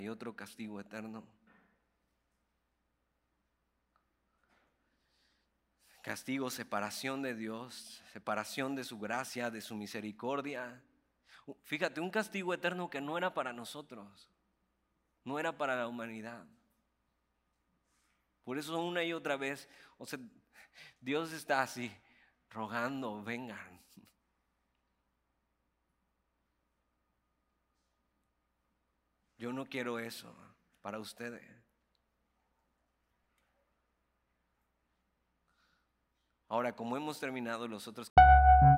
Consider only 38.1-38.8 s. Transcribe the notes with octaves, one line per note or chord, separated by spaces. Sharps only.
C#2 F#5
C#3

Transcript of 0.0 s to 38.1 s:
y otro castigo eterno. Castigo, separación de Dios, separación de su gracia, de su misericordia. Fíjate, un castigo eterno que no era para nosotros, no era para la humanidad. Por eso una y otra vez, o sea, Dios está así, rogando, vengan. Yo no quiero eso para ustedes. Ahora, como hemos terminado los otros